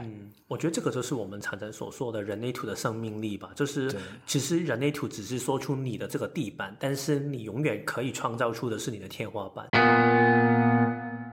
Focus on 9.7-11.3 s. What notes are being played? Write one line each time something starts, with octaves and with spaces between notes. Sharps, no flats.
A#2 B3